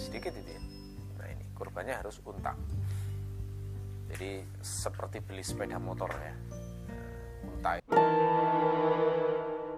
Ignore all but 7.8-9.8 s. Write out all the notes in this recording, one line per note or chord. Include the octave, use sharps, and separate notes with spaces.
D#3 E3 A#4 A5